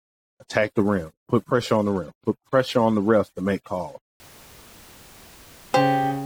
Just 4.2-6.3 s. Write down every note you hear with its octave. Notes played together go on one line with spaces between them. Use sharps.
C#3 G4 C5